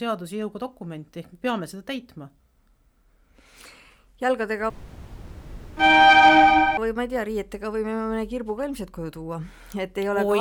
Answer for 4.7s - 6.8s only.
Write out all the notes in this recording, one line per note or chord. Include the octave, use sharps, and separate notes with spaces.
D#4 G5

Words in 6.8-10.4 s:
või ma ei tea, riietega võime mõne kirbu ka ilmselt koju tuua. et ei ole Oi,